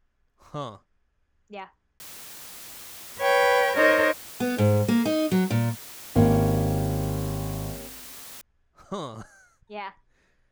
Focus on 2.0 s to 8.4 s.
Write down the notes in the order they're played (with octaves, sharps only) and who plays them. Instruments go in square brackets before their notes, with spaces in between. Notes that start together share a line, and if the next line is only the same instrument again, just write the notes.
[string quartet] B4 C#5 G5
D#4 A#4 C5 C#5 D#5
[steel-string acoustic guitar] B3
G#2
A#3
D#4
F#3
A#2
[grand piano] G#1 [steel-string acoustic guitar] A#3 C#4 G4